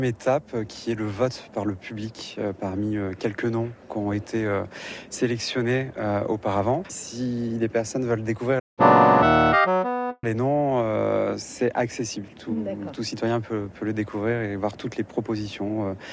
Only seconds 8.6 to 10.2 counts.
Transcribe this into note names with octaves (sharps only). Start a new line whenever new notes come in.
A#2 C#3 F#3 G#3 B3 D4
D#2 A#2 E5 F#5
G4 D#5 F5
F#3
B3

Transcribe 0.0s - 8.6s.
étape qui est le vote par le public parmi quelques noms qui ont été sélectionnés auparavant. Si les personnes veulent découvrir